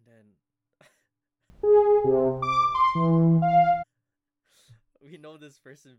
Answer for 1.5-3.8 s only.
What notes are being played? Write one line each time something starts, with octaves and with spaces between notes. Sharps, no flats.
G#4
C3
D6
C6
E3
F5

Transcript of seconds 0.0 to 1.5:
then